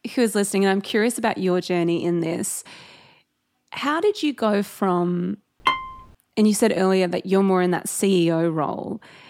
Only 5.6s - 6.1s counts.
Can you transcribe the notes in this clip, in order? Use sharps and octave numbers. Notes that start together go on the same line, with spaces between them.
C6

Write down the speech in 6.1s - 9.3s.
and you said earlier that you're more in that CEO role.